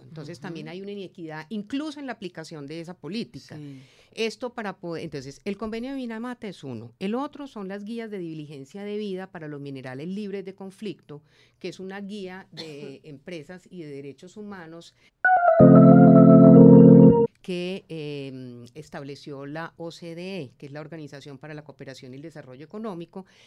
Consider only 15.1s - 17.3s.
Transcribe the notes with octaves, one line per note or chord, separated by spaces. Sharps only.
F#5
F5
E5
C#3 F3 A3 C4 D#5
E5
F5
E5
A#4